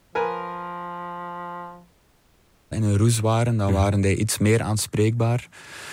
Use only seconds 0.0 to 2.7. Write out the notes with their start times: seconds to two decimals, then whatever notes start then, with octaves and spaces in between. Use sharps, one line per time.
0.15 F3 A#4 B4 G#5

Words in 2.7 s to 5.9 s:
in een roes waren. Dan waren die iets meer aanspreekbaar.